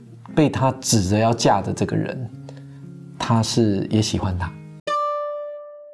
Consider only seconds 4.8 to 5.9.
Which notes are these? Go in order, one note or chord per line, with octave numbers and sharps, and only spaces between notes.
D5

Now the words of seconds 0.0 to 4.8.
被他指着要嫁的这个人，他是也喜欢他，